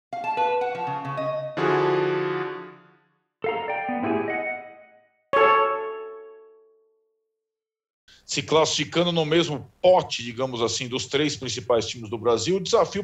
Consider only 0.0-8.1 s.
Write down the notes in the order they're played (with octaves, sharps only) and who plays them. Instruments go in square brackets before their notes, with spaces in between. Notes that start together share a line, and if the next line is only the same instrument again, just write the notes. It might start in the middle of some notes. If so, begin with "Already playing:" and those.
[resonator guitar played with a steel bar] F5
A5
B4
F#5
F3
C#3
C#3
D#5
[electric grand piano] D3 F3 D4 E4 F#4 G#4
[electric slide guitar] A4 F5 A#5
D5 G5
B3
A2 B3 E4 G4 G#4 G#5
D#5 F#5
[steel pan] A4 C#5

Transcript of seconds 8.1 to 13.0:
se classificando no mesmo pote, digamos assim, dos três principais times do Brasil, o desafio